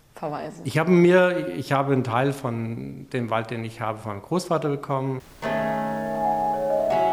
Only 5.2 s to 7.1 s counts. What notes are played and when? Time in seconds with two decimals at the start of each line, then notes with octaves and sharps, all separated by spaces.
5.42 D#3 A3 C#4 G#4
6.15 G#5
6.25 F#5
6.32 G#5
6.54 C#5
6.70 D#5
6.79 E5
6.90 F#3 C#4 E4 F#5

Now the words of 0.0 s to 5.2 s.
verweisen? Ich habe mir, ich habe einen Teil von dem Wald, den ich habe, von meinem Großvater bekommen.